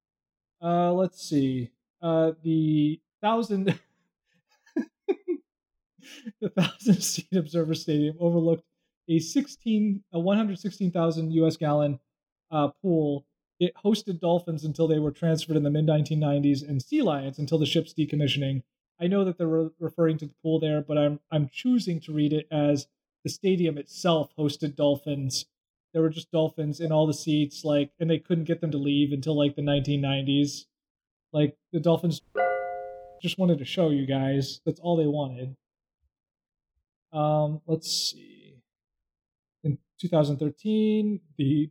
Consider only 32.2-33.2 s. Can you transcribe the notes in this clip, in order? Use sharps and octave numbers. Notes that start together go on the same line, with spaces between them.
G#4 C5 F5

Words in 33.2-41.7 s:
just wanted to show you guys. That's all they wanted. Um, let's see. In 2013, the